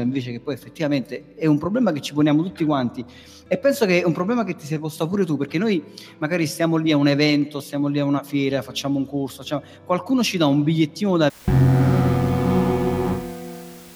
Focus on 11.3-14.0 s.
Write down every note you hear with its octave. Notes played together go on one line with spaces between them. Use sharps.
F1 F#2 F3 B3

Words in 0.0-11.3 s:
invece che poi effettivamente è un problema che ci poniamo tutti quanti e penso che è un problema che ti sei posto pure tu perché noi magari stiamo lì a un evento, stiamo lì a una fiera, facciamo un corso, facciamo... qualcuno ci dà un bigliettino da